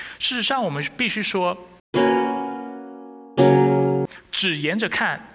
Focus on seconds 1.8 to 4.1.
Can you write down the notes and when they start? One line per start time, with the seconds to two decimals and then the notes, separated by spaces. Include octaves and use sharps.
1.94 A#3 C#4 F#4 B4
3.37 C#3 F#3 A#3 C#4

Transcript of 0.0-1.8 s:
事实上，我们必须说，